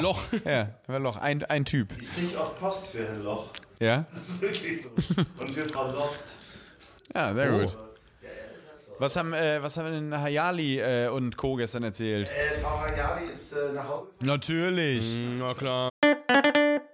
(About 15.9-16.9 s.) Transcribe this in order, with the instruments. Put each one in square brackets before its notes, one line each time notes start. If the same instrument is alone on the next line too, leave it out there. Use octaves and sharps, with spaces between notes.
[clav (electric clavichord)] D4
B3
C#4
D4
D4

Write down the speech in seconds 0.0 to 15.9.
Loch. Ja, einfach ein Loch. Ein, ein Typ. Ich kriege oft Post für ein Loch. Ja? Das ist wirklich so. Und für Frau Lost. Ja, sehr Oh. gut. Was haben, äh, was haben denn Hayali äh, und Co. gestern erzählt? Äh, Frau Hayali ist äh, nach Hause. Natürlich. Na klar.